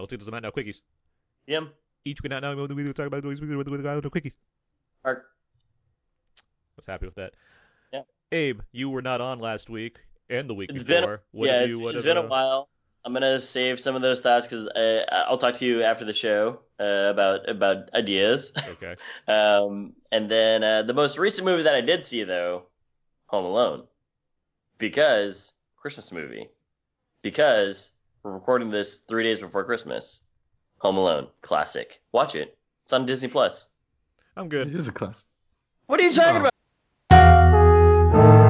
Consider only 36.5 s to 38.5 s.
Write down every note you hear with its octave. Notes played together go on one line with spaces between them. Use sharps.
E2 F#4 F5 D6
G#4
A2 D#3 A4